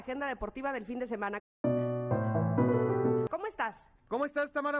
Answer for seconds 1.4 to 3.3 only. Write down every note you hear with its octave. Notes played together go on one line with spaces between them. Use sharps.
B2 D5
A2 C5
E3
B2 B4
B4
A4
G4
B2 A4